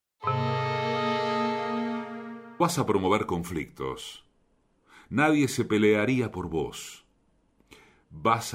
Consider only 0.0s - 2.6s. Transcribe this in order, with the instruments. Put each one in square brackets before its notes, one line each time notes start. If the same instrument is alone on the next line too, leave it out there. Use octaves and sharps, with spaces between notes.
[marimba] G#2 C3 [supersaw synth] A#3 [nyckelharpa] G#4 [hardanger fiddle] A4 D#5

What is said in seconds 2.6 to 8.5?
vas a promover conflictos. Nadie se pelearía por vos. Vas